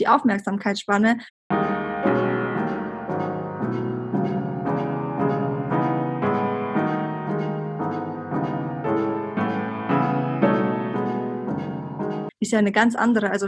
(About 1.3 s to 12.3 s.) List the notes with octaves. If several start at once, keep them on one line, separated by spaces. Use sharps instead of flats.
D#2 D#3 G#3 D#4
B1 B2 G#3 C#4
D#2 D#3 A3
G#2 D#3 F#3 C#4
B1 B2 A3 E4
E1 D#2 C#3 F#3 A3
E2 C#3 E3 G#3
E1 D#2 C#3 G#3
C#3 E3 B3 D#4
A2 G#3 B3 E4
D#3 A3 D#4 F#4
D#2 D#3 G#3
G#2 E3 B3 D#4 A4
D#2 C#3 E3 B3 D#4
A2 G#3 C#4 E4 A4
A1 A2 E3 A3
C#3 E3 B3 E4
B2 A3 D#4 A4 C#5
B2 G#3 B3
F#1 F#2 D#3 A3
D#3 G#3 D#4 F#4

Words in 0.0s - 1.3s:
die Aufmerksamkeitsspanne